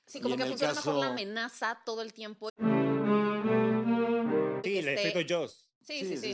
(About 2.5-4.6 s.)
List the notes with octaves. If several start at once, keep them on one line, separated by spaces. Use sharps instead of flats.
C#3 E3 G3 A3
G#3
B2 G3 A3
A#3
C3 D#3 G3